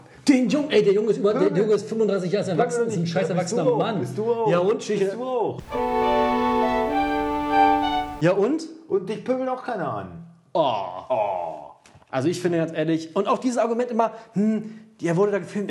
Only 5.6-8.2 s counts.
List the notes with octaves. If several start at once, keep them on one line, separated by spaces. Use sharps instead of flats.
B3 F#4 A4 D5
D5
E5
D4 A4 G5
G5
F#5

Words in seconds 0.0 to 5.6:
Den Jungen, ey, der Junge ist über, der. Junge ist 35 Jahre erwachsen, ist ein scheiß Ja, bist erwachsener du auch, Mann. bist du auch. Ja und? Bist du auch.